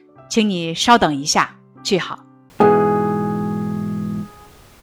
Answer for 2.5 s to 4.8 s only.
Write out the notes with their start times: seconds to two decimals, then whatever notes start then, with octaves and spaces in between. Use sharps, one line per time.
2.60 G#2 B2 E3 G#4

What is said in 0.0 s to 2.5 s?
请你稍等一下，句号。